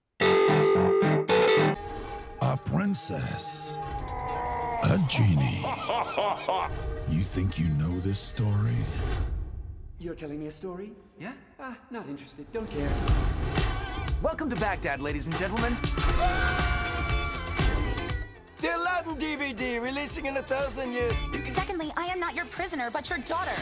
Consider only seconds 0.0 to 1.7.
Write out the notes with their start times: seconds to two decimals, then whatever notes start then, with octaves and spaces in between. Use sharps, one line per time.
0.21 F#2 G4 A4
0.48 D#3 G3
0.75 F#2
1.02 D#3 G3
1.29 F#2 A4 B4
1.42 G#4
1.48 G4 A4
1.57 D#3 G3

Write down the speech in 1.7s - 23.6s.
A princess. A genie. You think you know this story? You're telling me a story? Yeah? Ah, not interested. Don't care. Welcome to Baghdad, ladies and gentlemen. The Aladdin DVD releasing in a thousand years. Secondly, I am not your prisoner, but your daughter.